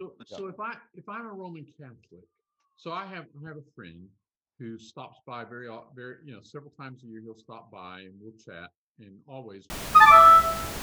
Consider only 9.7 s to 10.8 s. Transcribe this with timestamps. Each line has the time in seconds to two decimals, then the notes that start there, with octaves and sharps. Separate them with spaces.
9.95 D#6
10.00 A5
10.06 D6
10.12 E5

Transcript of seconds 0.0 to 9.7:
So, so if I, if I'm a Roman Catholic, so I have, I have a friend who stops by very, au- very, you know, several times a year, he'll stop by and we'll chat. And always